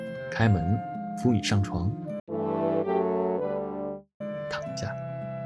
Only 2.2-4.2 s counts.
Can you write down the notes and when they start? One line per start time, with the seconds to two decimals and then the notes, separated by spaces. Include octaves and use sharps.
2.29 G2 E3 A3
2.84 F#2 F#3 A3 G4
3.38 D2 D3 G3 B4